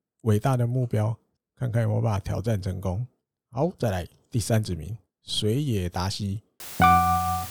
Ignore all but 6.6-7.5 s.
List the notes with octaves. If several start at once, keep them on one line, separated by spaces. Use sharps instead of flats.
F2 F#5 D6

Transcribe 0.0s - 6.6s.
伟大的目标，看看有没有办法挑战成功。好，再来第三指名水野达希，